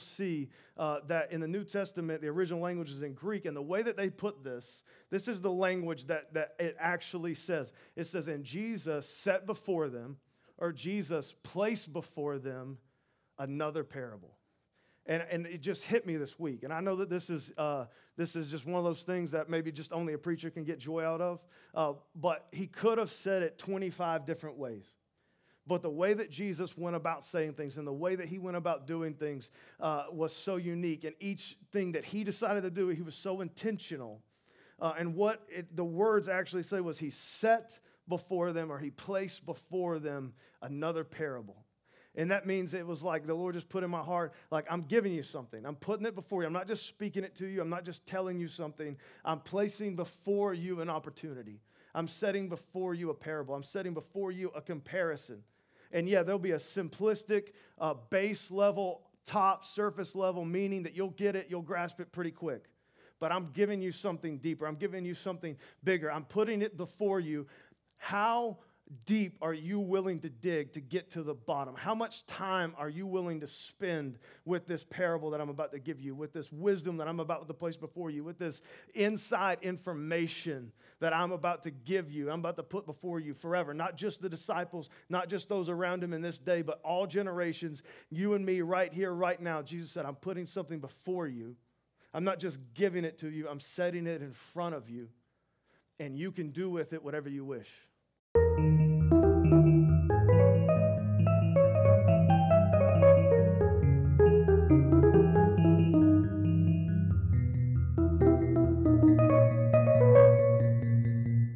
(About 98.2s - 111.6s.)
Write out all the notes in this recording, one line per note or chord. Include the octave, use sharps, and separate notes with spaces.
E2 A#4
D#3
D#3
E2
E4
E2 G4
D#3
E4
D#3
E2
G#2 G#4
E3 B4
C#5
E3
D#5
G#2
G#2
E3
E5
E3
C#5
G#2
D#5
G2 C#5
E3 E5
E3 G5
G2 E5
G2 D#5
C#5
D#5
E3
C#5
E3
A#4
G2
E2 G#4
C#3
E2
G#4
E3
E2 G4
C#3 D#4
E2 E4
G#4
E3 G4
G2 G#4
E3
E4
E3
D#4
G2
G2
E3
E3
G2
E2
B2
B2
E2
E2 E4
B2 G4
E4
B2
E4
E2
A#2 D#4
D#4
A#2
D#5
A#2 C#5
A#2
A#2 D#5
C#5
A#2
B4
A#2 C#5
A#2
A#2
A#2
A#2
A#2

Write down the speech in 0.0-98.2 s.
see uh, that in the New Testament, the original language is in Greek. And the way that they put this, this is the language that, that it actually says. It says, And Jesus set before them, or Jesus placed before them another parable. And, and it just hit me this week. And I know that this is, uh, this is just one of those things that maybe just only a preacher can get joy out of. Uh, but he could have said it 25 different ways. But the way that Jesus went about saying things and the way that he went about doing things uh, was so unique. And each thing that he decided to do, he was so intentional. Uh, and what it, the words actually say was he set before them or he placed before them another parable. And that means it was like the Lord just put in my heart, like, I'm giving you something. I'm putting it before you. I'm not just speaking it to you. I'm not just telling you something. I'm placing before you an opportunity. I'm setting before you a parable. I'm setting before you a comparison. And yeah, there'll be a simplistic, uh, base level, top, surface level meaning that you'll get it, you'll grasp it pretty quick. But I'm giving you something deeper. I'm giving you something bigger. I'm putting it before you. How deep are you willing to dig to get to the bottom? How much time are you willing to spend with this parable that I'm about to give you, with this wisdom that I'm about to place before you, with this inside information that I'm about to give you, I'm about to put before you forever? Not just the disciples, not just those around him in this day, but all generations, you and me right here, right now. Jesus said, I'm putting something before you. I'm not just giving it to you, I'm setting it in front of you, and you can do with it whatever you wish.